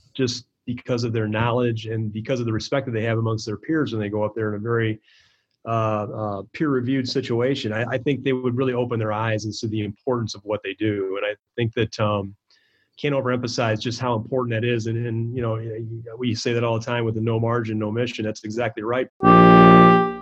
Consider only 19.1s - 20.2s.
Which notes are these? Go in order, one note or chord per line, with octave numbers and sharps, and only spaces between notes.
A#1 G4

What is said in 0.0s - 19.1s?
just because of their knowledge and because of the respect that they have amongst their peers when they go up there in a very uh, uh, peer-reviewed situation, I, I, think they would really open their eyes as to the importance of what they do. And I think that um, can't overemphasize just how important that is. And, and you know, eh, we say that all the time with the no margin, no mission. That's exactly right.